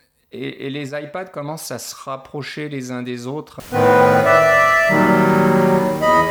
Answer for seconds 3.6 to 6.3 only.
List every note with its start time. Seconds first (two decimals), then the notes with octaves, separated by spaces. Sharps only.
3.72 A2 D#3 B3 C4 B4
4.25 D5 E5
4.89 A#2 D#3 F#3 G3
6.01 E2 D#5 B5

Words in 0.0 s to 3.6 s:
les iPads commencent à se rapprocher les uns des autres.